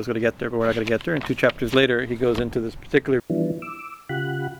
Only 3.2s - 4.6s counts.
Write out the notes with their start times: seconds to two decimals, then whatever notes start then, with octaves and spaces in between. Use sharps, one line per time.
3.30 E3 F3 G3 B3 D4 E4
3.62 D6 E6
4.09 C#3 F4 G4 F#5 B5 F#6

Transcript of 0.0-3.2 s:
going to get there, but we're not going to get there. And two chapters later, he goes into this particular